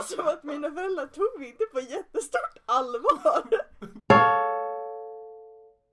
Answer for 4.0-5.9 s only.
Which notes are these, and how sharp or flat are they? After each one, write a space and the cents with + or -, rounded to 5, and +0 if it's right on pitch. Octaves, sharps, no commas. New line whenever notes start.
A4 +0 C#5 +10 F5 +15